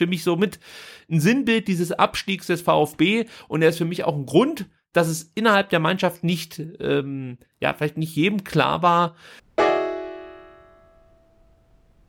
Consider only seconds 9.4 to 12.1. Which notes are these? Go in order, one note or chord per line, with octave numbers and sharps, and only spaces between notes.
E4 F#4 G#4 D5 D#5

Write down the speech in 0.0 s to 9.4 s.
für mich so mit ein Sinnbild dieses Abstiegs des VfB und er ist für mich auch ein Grund, dass es innerhalb der Mannschaft nicht ähm, ja vielleicht nicht jedem klar war,